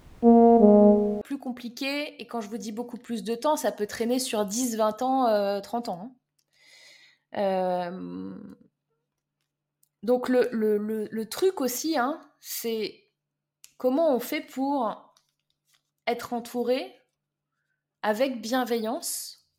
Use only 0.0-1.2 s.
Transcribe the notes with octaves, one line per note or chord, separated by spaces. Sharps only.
A#3
G#3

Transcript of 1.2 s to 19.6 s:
plus compliqué. Et quand je vous dis beaucoup plus de temps, ça peut traîner sur 10, 20 ans, 30 euh, ans. Hein. Euh, donc le, le, le, truc aussi, hein, c'est comment on fait pour être entouré avec bienveillance